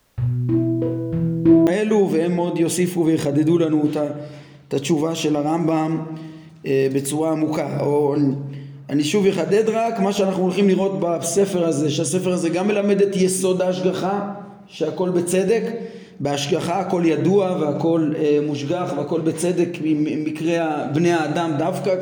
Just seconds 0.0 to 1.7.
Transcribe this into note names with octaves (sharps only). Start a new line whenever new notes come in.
B2
E4
B4
E3
E4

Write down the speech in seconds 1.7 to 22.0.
האלו והם מאוד יוסיפו ויחדדו לנו את התשובה של הרמב"ם אה, בצורה עמוקה. או אני שוב אחדד רק מה שאנחנו הולכים לראות בספר הזה שהספר הזה גם מלמד את יסוד ההשגחה שהכל בצדק. בהשגחה הכל ידוע והכל אה, מושגח והכל בצדק ממקרה בני האדם דווקא